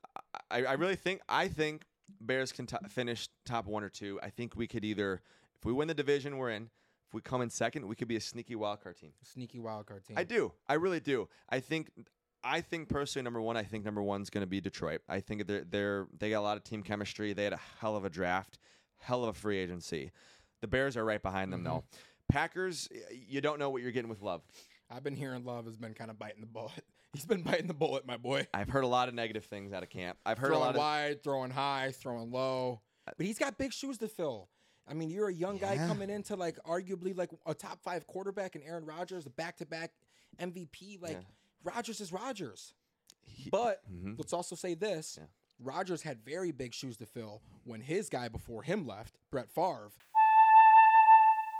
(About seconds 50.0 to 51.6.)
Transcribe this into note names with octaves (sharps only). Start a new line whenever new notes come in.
A5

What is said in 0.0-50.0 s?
I, I really think I think Bears can t- finish top one or two. I think we could either, if we win the division we're in, if we come in second, we could be a sneaky wild card team. Sneaky wild card team. I do. I really do. I think. I think personally, number one, I think number one's going to be Detroit. I think they're they're they got a lot of team chemistry. They had a hell of a draft, hell of a free agency. The Bears are right behind them though. Packers, you don't know what you're getting with Love. I've been hearing Love has been kind of biting the bullet. He's been biting the bullet, my boy. I've heard a lot of negative things out of camp. I've heard a throwing lot of wide, throwing high, throwing low. But he's got big shoes to fill. I mean, you're a young guy coming into like arguably like a top five quarterback and Aaron Rodgers, a back to back MVP. Like Rodgers is Rodgers. But Mm-hmm. let's also say this. Rodgers had very big shoes to fill when his guy before him left, Brett Favre,